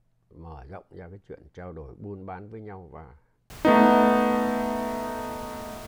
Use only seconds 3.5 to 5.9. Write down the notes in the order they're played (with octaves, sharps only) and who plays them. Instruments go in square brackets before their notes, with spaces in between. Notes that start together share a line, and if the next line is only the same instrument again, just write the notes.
[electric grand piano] A3 B3 D#4